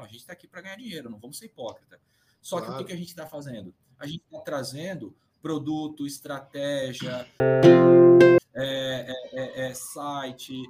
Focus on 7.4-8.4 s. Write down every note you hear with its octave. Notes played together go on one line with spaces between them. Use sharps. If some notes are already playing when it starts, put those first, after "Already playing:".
Already playing: C3 A4
F3 C4 F4
C5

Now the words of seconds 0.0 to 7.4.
A gente está aqui para ganhar dinheiro, não vamos ser hipócrita. Só claro. que o que, a gente está fazendo? A gente está trazendo produto, estratégia,